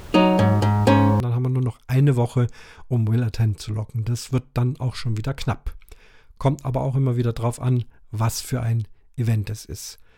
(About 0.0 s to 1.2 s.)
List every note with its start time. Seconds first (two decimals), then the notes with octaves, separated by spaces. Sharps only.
0.14 F#3 D#4
0.39 G#2
0.62 G#2
0.87 G#2 C#4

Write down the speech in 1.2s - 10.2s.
Dann haben wir nur noch eine Woche, um Will Attend zu locken. Das wird dann auch schon wieder knapp. Kommt aber auch immer wieder drauf an, was für ein Event es ist